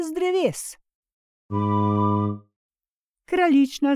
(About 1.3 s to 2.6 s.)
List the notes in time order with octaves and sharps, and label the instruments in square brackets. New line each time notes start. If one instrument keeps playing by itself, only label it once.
[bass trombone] G#2 [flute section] B5 D6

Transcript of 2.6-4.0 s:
Kraljična